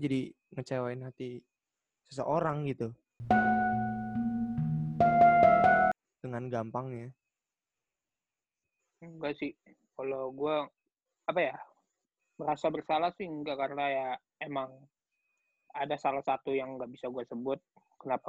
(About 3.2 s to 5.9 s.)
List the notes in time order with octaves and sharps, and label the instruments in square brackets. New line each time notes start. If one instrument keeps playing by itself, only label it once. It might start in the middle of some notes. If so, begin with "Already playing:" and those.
Already playing: [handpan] A#2
A3 F#5
A#2
A#3
D#3
A#3 F5
F5
G3 E5
F#5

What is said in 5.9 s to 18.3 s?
dengan gampangnya. Enggak sih. Kalau gue apa ya merasa bersalah sih enggak karena ya emang ada salah satu yang nggak bisa gue sebut kenapa